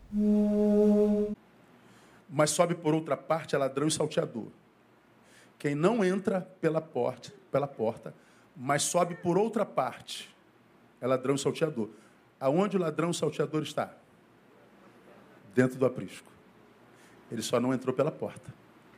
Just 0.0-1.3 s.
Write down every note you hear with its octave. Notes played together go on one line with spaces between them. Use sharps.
G#3